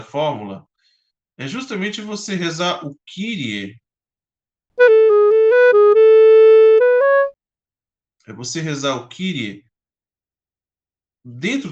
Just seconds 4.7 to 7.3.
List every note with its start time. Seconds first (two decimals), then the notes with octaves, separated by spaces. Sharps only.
4.79 B4
4.88 A4
5.09 G#4
5.31 A4
5.52 B4
5.73 G#4
5.95 A4
6.80 B4
7.01 C#5